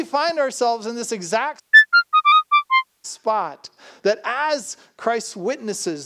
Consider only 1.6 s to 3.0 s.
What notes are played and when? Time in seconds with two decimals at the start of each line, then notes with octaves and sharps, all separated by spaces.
1.74 A6
1.93 F6
2.13 D#6
2.25 D6
2.32 D#6
2.52 D6
2.70 C6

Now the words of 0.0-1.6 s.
find ourselves in this exact